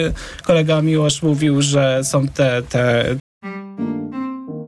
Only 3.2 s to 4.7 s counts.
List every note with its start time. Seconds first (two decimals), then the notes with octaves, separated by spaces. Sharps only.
3.43 G3
3.78 G2 D#3 A3 A#3 D4 F4
4.12 C4
4.47 D#3 A#3